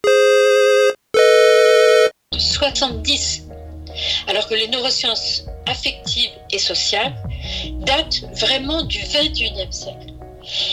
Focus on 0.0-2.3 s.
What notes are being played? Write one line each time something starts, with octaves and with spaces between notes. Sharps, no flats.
G#4 C5
A4 B4 D#5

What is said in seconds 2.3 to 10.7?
de 70. Alors que les neurosciences affectives et sociales datent vraiment du 21e siècle.